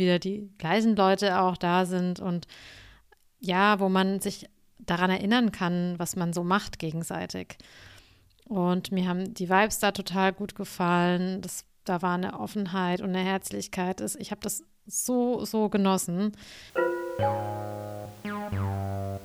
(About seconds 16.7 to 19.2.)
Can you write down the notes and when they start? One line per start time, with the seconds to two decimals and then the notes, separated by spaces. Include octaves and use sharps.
16.76 F4 B4 C5
17.19 G#2 C#5 G#5
18.25 G#3
18.52 G2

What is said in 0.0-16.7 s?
wieder die gleichen Leute auch da sind und ja, wo man sich daran erinnern kann, was man so macht gegenseitig. Und mir haben die Vibes da total gut gefallen. Das, da war eine Offenheit und eine Herzlichkeit. Ich habe das so, so genossen.